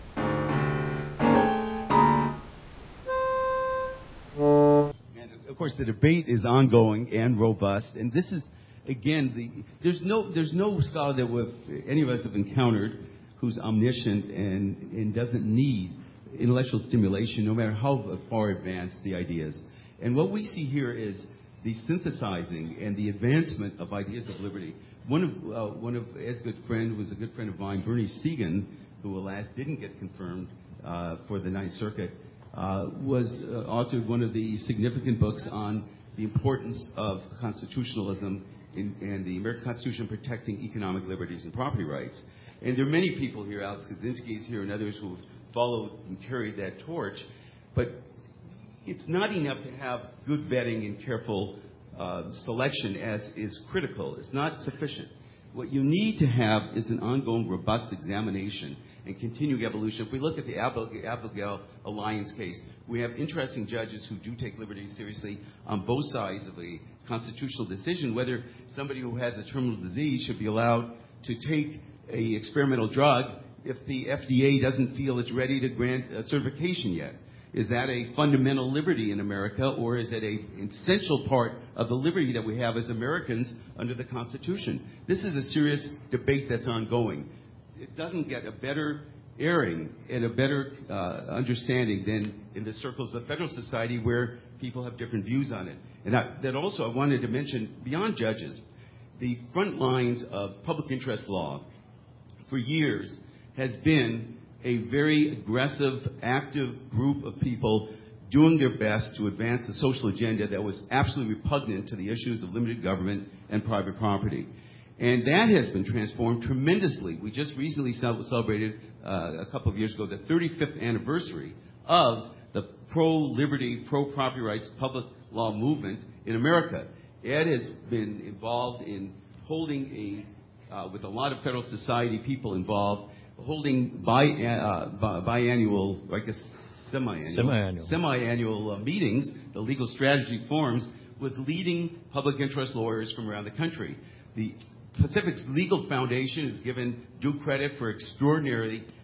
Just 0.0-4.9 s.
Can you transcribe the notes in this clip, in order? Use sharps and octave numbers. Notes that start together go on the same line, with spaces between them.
D2 G#2
D2 C3
D#2 G#2 A#3 C#4 D4
G#3 A3 C#5 G5
D2 A#2 G#3 A#5 B5 D#6
C5
D3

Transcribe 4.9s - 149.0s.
And of course, the debate is ongoing and robust, and this is again the there's no there's no scholar that we've, any of us have encountered who's omniscient and and doesn't need intellectual stimulation, no matter how far advanced the ideas. And what we see here is the synthesizing and the advancement of ideas of liberty. One of, uh, one of Ed's good friend was a good friend of mine, Bernie Siegan, who alas didn't get confirmed uh, for the Ninth Circuit, uh, was uh, authored one of the significant books on the importance of constitutionalism in, and the American Constitution protecting economic liberties and property rights. And there are many people here, Alex Kozinski is here, and others who have followed and carried that torch. But it's not enough to have good vetting and careful uh, selection as is critical. It's not sufficient. What you need to have is an ongoing, robust examination and continuing evolution. If we look at the Abigail Alliance case, we have interesting judges who do take liberty seriously on both sides of a constitutional decision, whether somebody who has a terminal disease should be allowed to take a experimental drug if the FDA doesn't feel it's ready to grant a certification yet. Is that a fundamental liberty in America, or is it an essential part of the liberty that we have as Americans under the Constitution? This is a serious debate that's ongoing. It doesn't get a better airing and a better uh, understanding than in the circles of the Federal Society where people have different views on it. And I, that also I wanted to mention beyond judges, the front lines of public interest law for years has been a very aggressive, active group of people doing their best to advance the social agenda that was absolutely repugnant to the issues of limited government and private property. And that has been transformed tremendously. We just recently celebrated, uh, a couple of years ago, the 35th anniversary of the pro-liberty, pro-property rights public law movement in America. Ed has been involved in holding a, uh, with a lot of Federal Society people involved, holding uh, biannual, I guess semi-annual, semi-annual, semi-annual uh, meetings, the legal strategy forums, with leading public interest lawyers from around the country. The Pacific's Legal Foundation is given due credit for extraordinarily